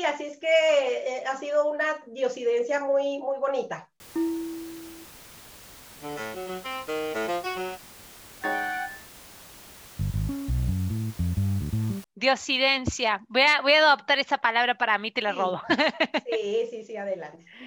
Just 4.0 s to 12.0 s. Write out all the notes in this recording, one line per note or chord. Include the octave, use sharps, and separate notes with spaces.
E4
D3
A2
F#3
F#3
C4
D#3
A2
F3
F#4
F#3
G#3 D#4 C#5 F#5 G5 A6
G1
G#1
C#4
B1
F#2
A2
F2
G2
D2
A2
G3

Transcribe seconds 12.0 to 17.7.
Diosidencia. Voy a, voy a adoptar esa palabra para mí, te la robo. Sí, sí, sí, adelante.